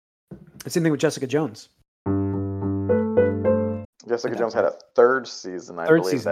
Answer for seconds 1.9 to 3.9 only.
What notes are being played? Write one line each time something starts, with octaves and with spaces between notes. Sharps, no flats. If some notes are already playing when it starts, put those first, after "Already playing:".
G2
G2
G2
A3 B4
G2 B4
A3 C5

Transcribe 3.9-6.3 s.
Jessica Yeah. Jones had a third season, I Third believe season.